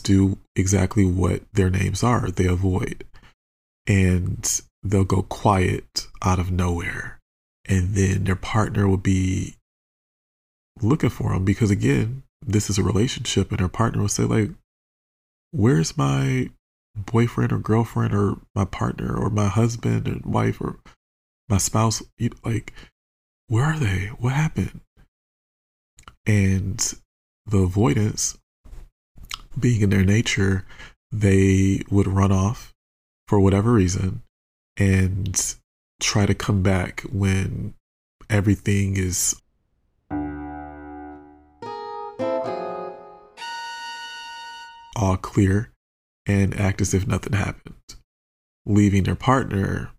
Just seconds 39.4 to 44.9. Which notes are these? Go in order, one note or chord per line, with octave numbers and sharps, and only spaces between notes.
D2
G#4 A#4
C4 E4 A4
F3 F#3 G#4
A#5 F#6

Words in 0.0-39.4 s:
do exactly what their names are they avoid. And they'll go quiet out of nowhere. And then their partner will be looking for them because, again, this is a relationship, and her partner will say, like, where's my boyfriend or girlfriend or my partner or my husband and wife or my spouse? Like where are they? What happened? And the avoidance being in their nature they would run off for whatever reason and try to come back when everything is